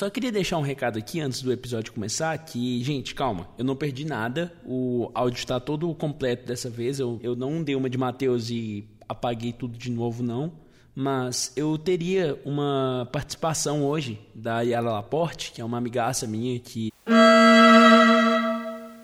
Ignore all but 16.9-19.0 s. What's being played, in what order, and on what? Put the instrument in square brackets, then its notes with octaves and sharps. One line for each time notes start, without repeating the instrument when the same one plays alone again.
[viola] A#3 E5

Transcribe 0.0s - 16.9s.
Só queria deixar um recado aqui antes do episódio começar, que, gente, calma, eu não perdi nada, o áudio está todo completo dessa vez, eu, eu não dei uma de Matheus e apaguei tudo de novo, não mas eu teria uma participação hoje da Yara Laporte, que é uma amigaça minha que